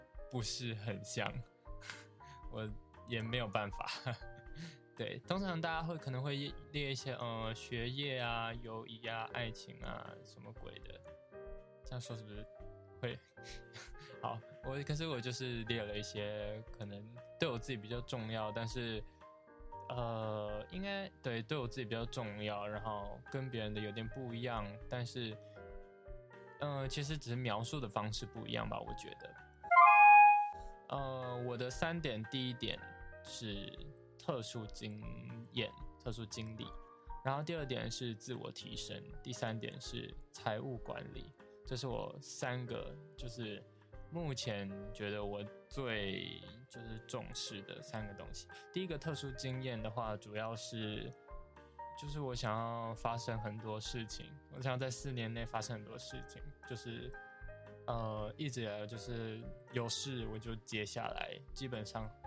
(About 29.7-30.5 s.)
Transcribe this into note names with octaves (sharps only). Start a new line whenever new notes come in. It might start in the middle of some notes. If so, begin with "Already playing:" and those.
F5
C6
D6
G#5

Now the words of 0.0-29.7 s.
不是很像，我也没有办法。对，通常大家会可能会列一些呃学业啊、友谊啊、爱情啊什么鬼的，这样说是不是？会好，我可是我就是列了一些可能对我自己比较重要，但是呃，应该对对我自己比较重要，然后跟别人的有点不一样，但是嗯，其实只是描述的方式不一样吧，我觉得。